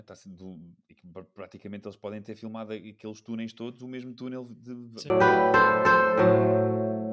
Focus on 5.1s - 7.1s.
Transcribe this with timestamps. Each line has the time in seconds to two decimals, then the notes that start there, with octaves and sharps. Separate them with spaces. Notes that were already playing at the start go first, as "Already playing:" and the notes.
Already playing: A2 F#3 A3 D5
5.20 G4 B4
5.54 A4 C5
5.85 A4 C5
6.17 A2 F#3 A3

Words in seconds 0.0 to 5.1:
Está sendo, praticamente eles podem ter filmado aqueles túneis todos, o mesmo túnel de sim.